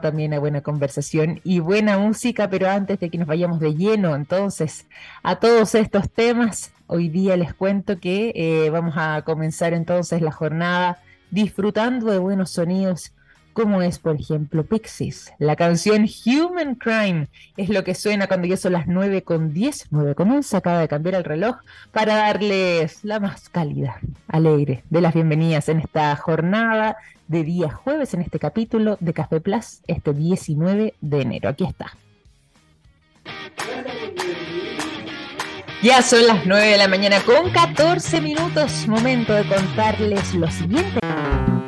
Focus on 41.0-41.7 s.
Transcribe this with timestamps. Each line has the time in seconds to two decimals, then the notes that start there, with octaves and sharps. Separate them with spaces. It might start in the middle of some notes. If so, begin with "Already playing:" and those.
41.02 E3
41.10 D#3
41.17 D3
41.25 C#3
41.32 B1 C3
41.47 B2 F#3 B3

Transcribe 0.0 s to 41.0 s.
también a buena conversación y buena música, pero antes de que nos vayamos de lleno entonces a todos estos temas, hoy día les cuento que eh, vamos a comenzar entonces la jornada disfrutando de buenos sonidos como es, por ejemplo, Pixies. La canción Human Crime es lo que suena cuando ya son las 9 con 10, 9 con 11, acaba de cambiar el reloj, para darles la más cálida, alegre de las bienvenidas en esta jornada de día jueves, en este capítulo de Café Plus, este 19 de enero. Aquí está. Ya son las 9 de la mañana con 14 minutos. Momento de contarles lo siguiente